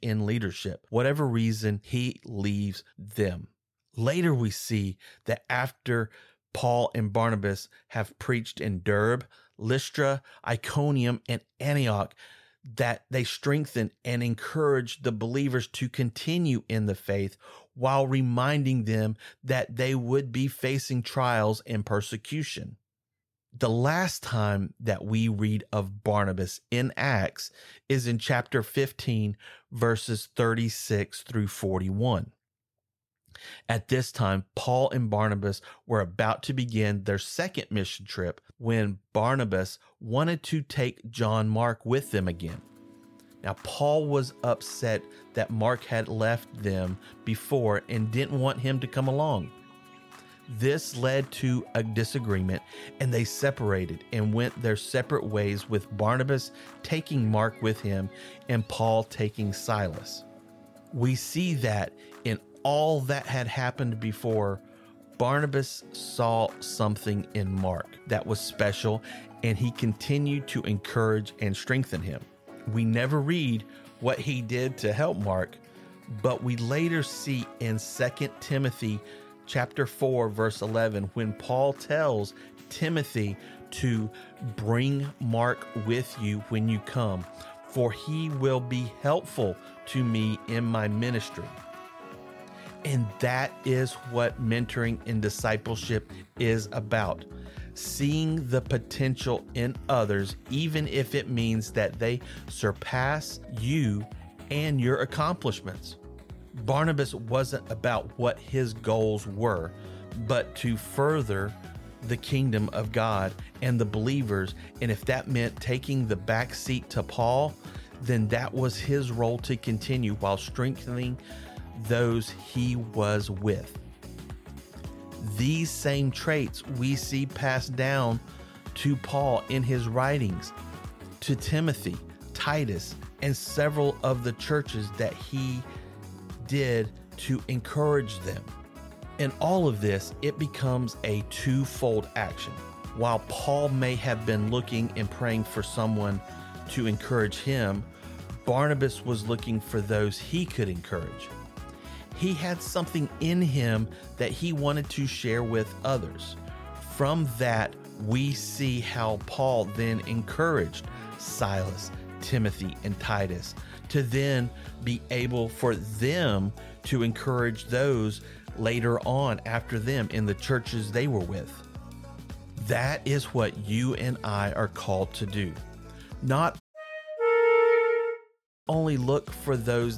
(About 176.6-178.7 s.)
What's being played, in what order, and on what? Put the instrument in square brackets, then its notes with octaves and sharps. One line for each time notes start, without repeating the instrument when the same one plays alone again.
[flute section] D#5
A4 A#4